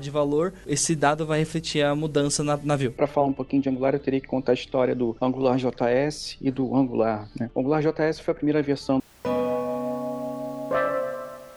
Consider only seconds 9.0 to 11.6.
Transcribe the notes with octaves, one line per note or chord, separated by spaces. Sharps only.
C#3 B3 B4 D#5 G#5 C#6
C5 D5 E5